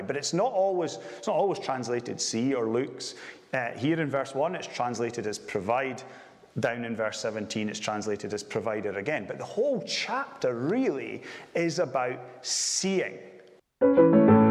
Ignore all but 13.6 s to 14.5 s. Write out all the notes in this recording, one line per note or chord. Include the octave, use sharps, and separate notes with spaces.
C#4 B4
E3 B4
A3 C#5
A2 A4